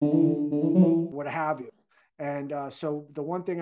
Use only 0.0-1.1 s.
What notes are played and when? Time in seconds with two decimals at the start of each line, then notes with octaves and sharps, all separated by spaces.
0.02 D3
0.13 E3
0.24 D3
0.51 D3
0.62 E3
0.74 F#3
0.83 E3